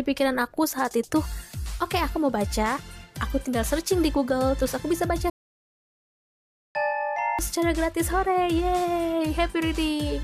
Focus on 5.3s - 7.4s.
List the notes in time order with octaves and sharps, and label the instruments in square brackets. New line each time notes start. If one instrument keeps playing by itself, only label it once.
[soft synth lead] D5 [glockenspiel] G#5 A5 A6
[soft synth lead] F5 [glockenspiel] A#5 C7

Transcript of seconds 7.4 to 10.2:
secara gratis hore, yay, happy reading